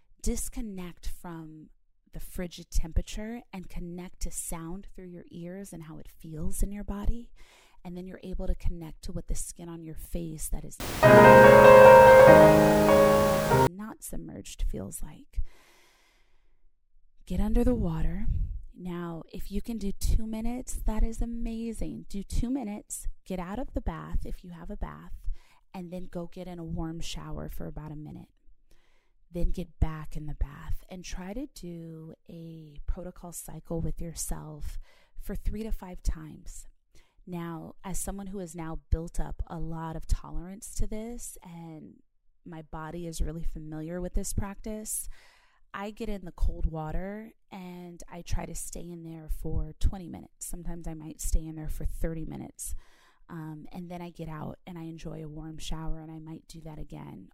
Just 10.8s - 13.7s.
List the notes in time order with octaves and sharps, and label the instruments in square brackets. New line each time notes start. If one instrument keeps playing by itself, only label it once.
[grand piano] C2 A#2 G#3 D#5
A#4
C5
C#5
C5
C5
A#4
C5
C#5
D#2 D#3 G#3 D#5
C#5
C3 A#4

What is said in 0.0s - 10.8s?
disconnect from the frigid temperature and connect to sound through your ears and how it feels in your body. And then you're able to connect to what the skin on your face that is